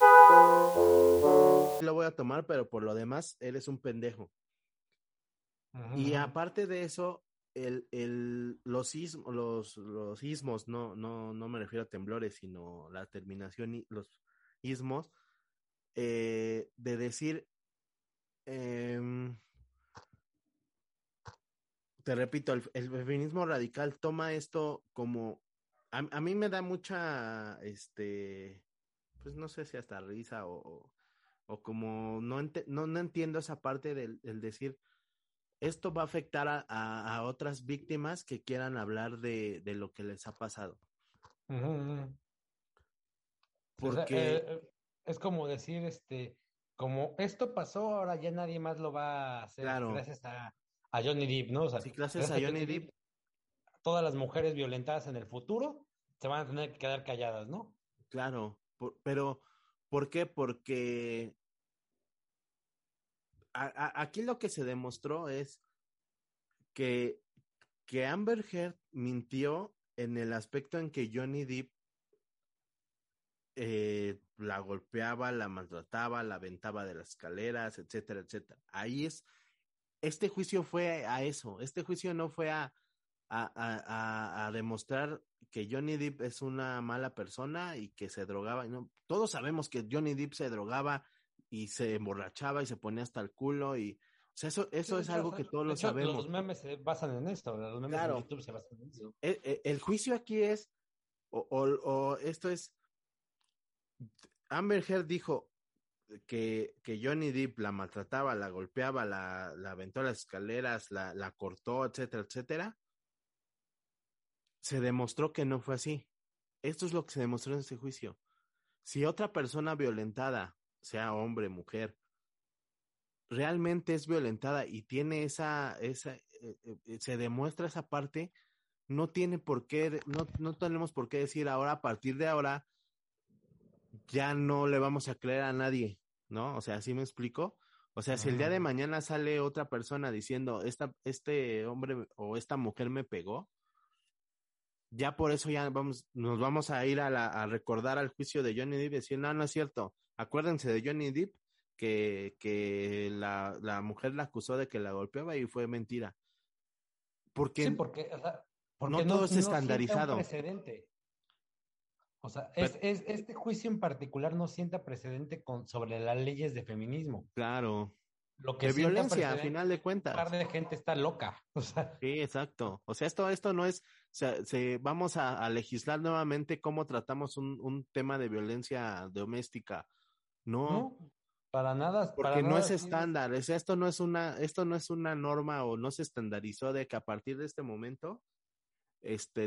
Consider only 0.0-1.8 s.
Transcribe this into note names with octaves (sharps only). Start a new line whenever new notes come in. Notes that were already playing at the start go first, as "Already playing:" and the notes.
Already playing: G#4 B4
F3
F2
D3 F#3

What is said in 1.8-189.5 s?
lo voy a tomar, pero por lo demás, eres un pendejo. Y aparte de eso, el, el, los, ismos, los, los ismos, no, no, no me refiero a temblores, sino la terminación, y los ismos, eh, de decir, em, te repito, el, el, feminismo radical toma esto como, a, a, mí me da mucha, este, pues no sé si hasta risa o, o como no, ent no, no, entiendo esa parte del, del decir, esto va a afectar a, a, a, otras víctimas que quieran hablar de, de lo que les ha pasado. Porque o sea, eh, es como decir, este, como esto pasó, ahora ya nadie más lo va a hacer claro. gracias a, a, Johnny Depp, ¿no? O sea, sí, gracias, gracias a Johnny Depp. Todas las mujeres violentadas en el futuro se van a tener que quedar calladas, ¿no? Claro, por, pero ¿por qué? Porque aquí lo que se demostró es que, que Amber Heard mintió en el aspecto en que Johnny Depp eh, la golpeaba, la maltrataba, la aventaba de las escaleras, etcétera, etcétera. Ahí es, este juicio fue a eso, este juicio no fue a, a, a, a demostrar que Johnny Depp es una mala persona y que se drogaba. No, todos sabemos que Johnny Depp se drogaba y se emborrachaba y se ponía hasta el culo y o sea, eso, eso sí, es algo que todos lo sabemos. Los memes se basan en esto, los memes claro. YouTube se basan en eso. El, el, el juicio aquí es, o, o, o, esto es, Amber Heard dijo que, que, Johnny Depp la maltrataba, la golpeaba, la, la aventó a las escaleras, la, la cortó, etcétera, etcétera. Se demostró que no fue así. Esto es lo que se demostró en ese juicio. Si otra persona violentada, sea hombre, mujer, realmente es violentada y tiene esa, esa eh, eh, se demuestra esa parte, no tiene por qué, no, no tenemos por qué decir ahora, a partir de ahora, ya no le vamos a creer a nadie, ¿no? O sea, ¿sí me explico? O sea, si el día de mañana sale otra persona diciendo, esta, este hombre o esta mujer me pegó, ya por eso ya vamos, nos vamos a ir a, la, a recordar al juicio de Johnny Depp y decir, no, no es cierto. Acuérdense de Johnny Depp que, que la, la, mujer la acusó de que la golpeaba y fue mentira. Porque, sí, porque, o sea, porque no, no, todo es estandarizado. No precedente. O sea, es, es, este juicio en particular no sienta precedente con, sobre las leyes de feminismo. Claro. Lo que de violencia, a final de cuentas. Un par de gente está loca. O sea. Sí, exacto. O sea, esto, esto no es, o sea, se, vamos a, a legislar nuevamente cómo tratamos un, un, tema de violencia doméstica. No. no para nada. Porque para no nada es estándar. Es, esto no es una, esto no es una norma o no se estandarizó de que a partir de este momento, este,